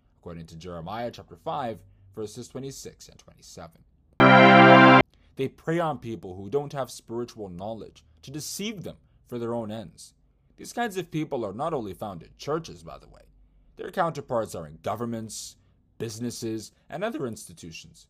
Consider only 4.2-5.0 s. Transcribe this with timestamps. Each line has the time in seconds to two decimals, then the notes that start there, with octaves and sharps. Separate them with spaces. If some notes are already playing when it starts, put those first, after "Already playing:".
Already playing: C3 G3 C4 E4 F5 G5
4.54 C5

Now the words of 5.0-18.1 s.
They prey on people who don't have spiritual knowledge to deceive them for their own ends. These kinds of people are not only found in churches, by the way, their counterparts are in governments, businesses, and other institutions.